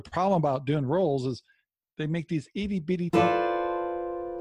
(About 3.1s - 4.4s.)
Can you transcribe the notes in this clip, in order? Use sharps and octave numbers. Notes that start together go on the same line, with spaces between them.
F4 A4 B4 C5 D5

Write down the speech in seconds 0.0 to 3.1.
the problem about doing rolls is they make these itty bitty